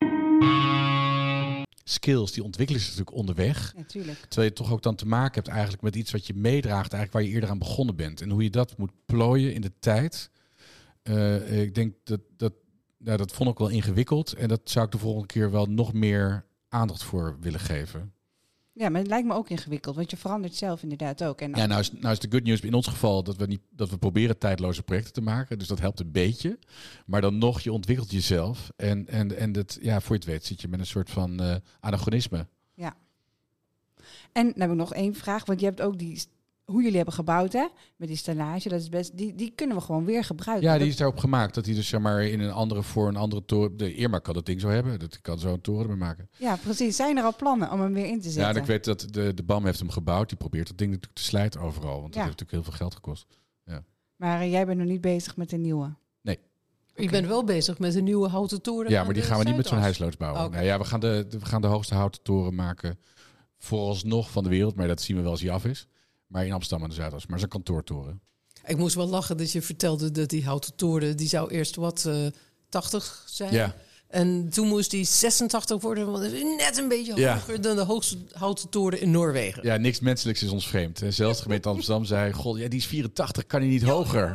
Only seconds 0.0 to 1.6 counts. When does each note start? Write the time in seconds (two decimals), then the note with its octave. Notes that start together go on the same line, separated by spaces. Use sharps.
0.02 D#4
0.42 C#3 C#6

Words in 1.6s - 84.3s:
skills, die ontwikkelen zich natuurlijk onderweg. Natuurlijk. Terwijl je toch ook dan te maken hebt eigenlijk met iets wat je meedraagt, eigenlijk waar je eerder aan begonnen bent. En hoe je dat moet plooien in de tijd. Eh, ik denk dat dat, nou, dat vond ik wel ingewikkeld. En dat zou ik de volgende keer wel nog meer aandacht voor willen geven. Ja, maar het lijkt me ook ingewikkeld, want je verandert zelf inderdaad ook. En Ja, nou is, nou is de good news in ons geval dat we, niet, dat we proberen tijdloze projecten te maken. Dus dat helpt een beetje. Maar dan nog, je ontwikkelt jezelf. En, en, en dat, ja, voor je het weet zit je met een soort van eh anachronisme. En dan heb ik nog één vraag, want je hebt ook die hoe jullie hebben gebouwd, hè? Met die stellage, dat is best. Die, die kunnen we gewoon weer gebruiken. Ja, die Dat- is daarop gemaakt. Dat hij dus zeg maar in een andere voor een andere toren. De Irma kan dat ding zo hebben. Dat kan zo een toren ermee maken. Ja, precies. Zijn er al plannen om hem weer in te zetten? Ja, ik weet dat de, de BAM heeft hem gebouwd. Die probeert dat ding natuurlijk te slijten overal. Want dat Ja. heeft natuurlijk heel veel geld gekost. Maar eh, jij bent nog niet bezig met de nieuwe. Ik ben wel bezig met een nieuwe houten toren. Ja, maar die gaan we niet met zo'n huisloods bouwen. Oké. Nou ja, we gaan de, de- we gaan de hoogste houten toren maken. Vooralsnog van de wereld. Maar dat zien we wel als hij af is. Maar in Amsterdam aan de Zuidas. Maar zijn kantoortoren. Ik moest wel lachen dat je vertelde dat die houten toren... die zou eerst wat eh 80 zijn. Ja, En toen moest die 86 worden, want dat is net een beetje Ja. hoger dan de hoogste houten toren in Noorwegen. ja, niks menselijks is ons vreemd. hè. Zelfs de gemeente Amsterdam zei... God, ja, die is 84, kan hij niet hoger?